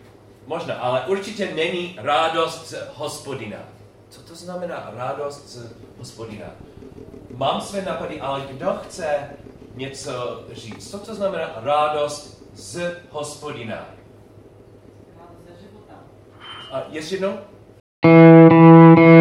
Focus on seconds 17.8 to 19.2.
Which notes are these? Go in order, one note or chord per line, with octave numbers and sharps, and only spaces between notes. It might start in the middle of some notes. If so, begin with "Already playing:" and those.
E3
E3
E3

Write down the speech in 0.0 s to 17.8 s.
Možná, ale určitě není radost z hospodina. Co to znamená radost z hospodina? Mám své napady, ale kdo chce něco říct? Co to znamená radost z hospodina? Radost ze života. A ještě jednou?